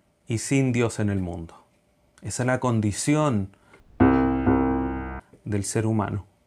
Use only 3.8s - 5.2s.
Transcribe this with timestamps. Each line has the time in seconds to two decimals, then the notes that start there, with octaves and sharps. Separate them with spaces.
4.00 C2
4.46 C2